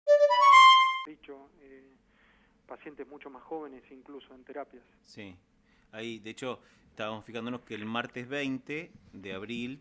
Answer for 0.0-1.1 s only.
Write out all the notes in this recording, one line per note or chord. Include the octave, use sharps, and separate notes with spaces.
D5
D5
B5
C#6
C6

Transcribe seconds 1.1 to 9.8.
dicho, eh, pacientes mucho más jóvenes incluso en terapias. Sí, ahí de hecho estábamos fijándonos que el martes 20 de abril